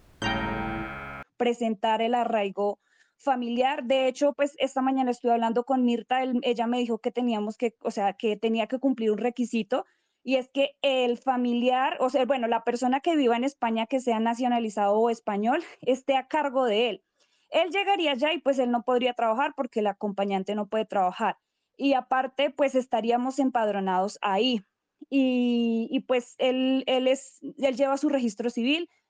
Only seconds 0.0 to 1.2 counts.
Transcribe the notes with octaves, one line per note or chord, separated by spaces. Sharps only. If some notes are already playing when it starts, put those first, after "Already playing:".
G1 C#2 A2 C#3 G5 A#5 G6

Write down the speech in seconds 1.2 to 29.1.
presentar el arraigo familiar. De hecho, pues esta mañana estuve hablando con Mirta, él, ella me dijo que teníamos que, o sea, que tenía que cumplir un requisito y es que el familiar, o sea, bueno, la persona que viva en España que sea nacionalizado o español esté a cargo de él. Él llegaría allá y pues él no podría trabajar porque el acompañante no puede trabajar. Y aparte, pues estaríamos empadronados ahí. Y, y pues él, él, es, él lleva su registro civil,